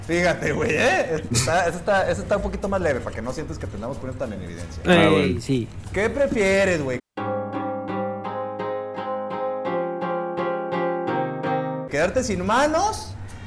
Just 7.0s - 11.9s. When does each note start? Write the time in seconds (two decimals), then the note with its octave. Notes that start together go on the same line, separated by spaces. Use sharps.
7.17 G#2 G3 C#4
7.53 G#2 G3 C#4
7.88 G#2 G3 C#4
8.24 G#3 C4 D#4 G#4
8.59 G#3 C4 D#4 G#4
8.94 G#3 C4 D#4 G#4
9.30 G#3 C4 D#4 G#4
9.65 F3 G#3 C#4 G4
10.01 F3 G#3 C#4 G4
10.37 F3 G#3 C#4 G4
10.72 F3 G#3 C#4 G4
11.07 C3 D#3 A#3 D#4
11.43 C3 D#3 A#3 D#4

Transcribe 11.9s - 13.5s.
¿Quedarte sin manos